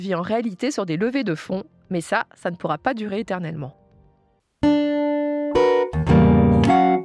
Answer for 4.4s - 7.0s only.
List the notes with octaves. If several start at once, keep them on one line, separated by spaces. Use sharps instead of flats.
D4
F#4 A#4 B4
D#2
E2 G#2 C#3 G3 A#3
F#3 C#4 F#4 F5 F#5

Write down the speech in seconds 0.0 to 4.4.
vit en réalité sur des levées de fonds, mais ça, ça ne pourra pas durer éternellement.